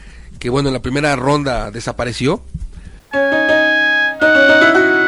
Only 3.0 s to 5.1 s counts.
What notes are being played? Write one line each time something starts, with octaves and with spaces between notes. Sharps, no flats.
C#4 G#5
D#4
D#4
D#4 F#5
C#4
D#4
E4
F#4 F#5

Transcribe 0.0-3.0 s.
que bueno, en la primera ronda desapareció.